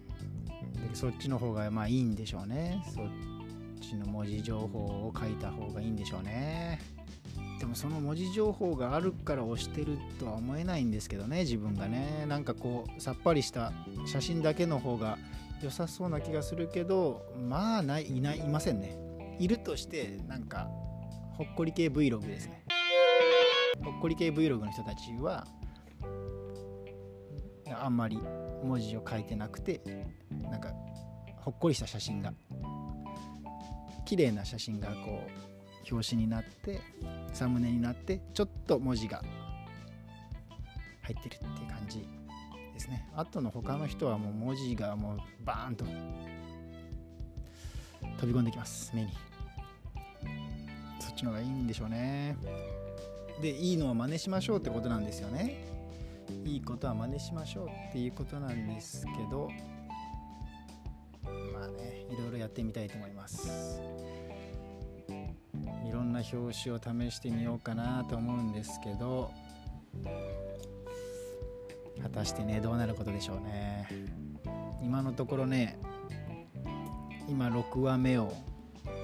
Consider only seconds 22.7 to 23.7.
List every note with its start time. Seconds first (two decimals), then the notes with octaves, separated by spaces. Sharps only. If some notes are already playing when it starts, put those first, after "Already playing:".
Already playing: F4
22.90 C5
23.05 B4
23.21 E4
23.31 F4
23.41 A4
23.52 B4 C#5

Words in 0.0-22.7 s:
でそっちの方がまあいいんでしょうね。そっちの文字情報を書いた方がいいんでしょうね。でもその文字情報があるから押してるとは思えないんですけどね自分がね。なんかこうさっぱりした写真だけの方が良さそうな気がするけどまあないいないいませんね。いるとしてなんか ほっこり系 Vlog ですね。